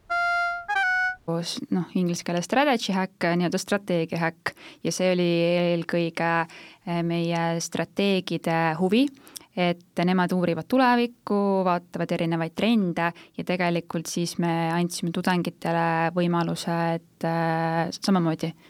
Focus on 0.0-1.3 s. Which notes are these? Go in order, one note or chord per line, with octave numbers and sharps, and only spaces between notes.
F5
G#5
G5
F#5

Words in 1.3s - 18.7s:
noh, inglise keeles strategy hack, nii-öelda strateegia hack ja see oli eelkõige äh, meie strateegide huvi et nemad uurivad tulevikku, vaatavad erinevaid trende ja tegelikult siis me andsime tudengitele võimaluse, et äh, samamoodi,